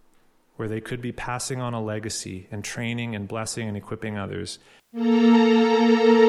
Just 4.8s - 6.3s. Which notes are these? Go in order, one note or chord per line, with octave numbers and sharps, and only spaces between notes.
A#3 A4 A#5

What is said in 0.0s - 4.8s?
where they could be passing on a legacy and training and blessing and equipping others,